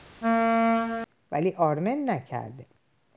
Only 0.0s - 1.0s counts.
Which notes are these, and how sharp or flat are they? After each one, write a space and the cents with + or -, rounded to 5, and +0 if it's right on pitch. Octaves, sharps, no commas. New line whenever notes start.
A#3 -35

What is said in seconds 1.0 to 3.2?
ولی آرمن نکرده.